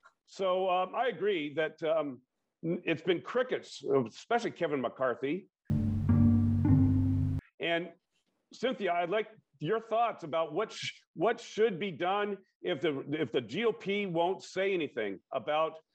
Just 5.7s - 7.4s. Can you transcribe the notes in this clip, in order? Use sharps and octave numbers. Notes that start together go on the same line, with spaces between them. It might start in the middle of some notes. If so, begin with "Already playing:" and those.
Already playing: G2 D3 A3
G2 D3 A#3
D4
G2 D3 C4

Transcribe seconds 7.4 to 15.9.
And Cynthia, I'd like your thoughts about what sh- what should be done if the if the GOP won't say anything about